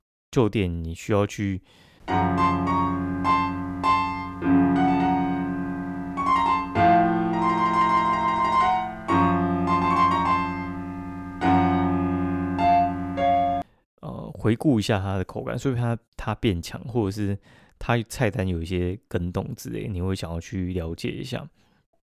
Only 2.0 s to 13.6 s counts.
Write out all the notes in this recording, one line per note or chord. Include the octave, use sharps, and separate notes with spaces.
F#2 C#3 F3 F#5 A#5
A5 C6
A#5 C#6
A5 C6
A5 C6
F#2 C#3 F3
F#5
A5
F#5 A#5
C#6
C6
A#5
A5 C6
A2 F3 F5 A5
A#5
C6
A#5
C6
A#5
C6
A#5
C6
A#5
C6
A#5
C6
A#5
C6
A#5
C6
F#5 A#5
F#2 F3 A#5 C#6
A5 C6
A5 C6
C#6
A5 C6
A#5 C#6
A5 C6
F#2 F3 F#5 A#5
F5 A5
C#5 F5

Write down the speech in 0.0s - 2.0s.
旧店，你需要去。